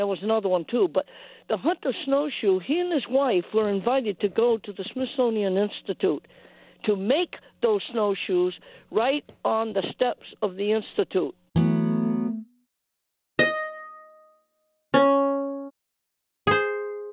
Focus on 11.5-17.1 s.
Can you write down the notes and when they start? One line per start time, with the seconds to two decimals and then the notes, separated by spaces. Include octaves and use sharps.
11.56 E3 F#3 A3 B3
13.39 D#5
14.94 C#4
16.47 G#4 C5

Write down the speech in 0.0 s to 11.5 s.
there was another one too. But the hunter snowshoe, he and his wife were invited to go to the Smithsonian Institute to make those snowshoes right on the steps of the institute,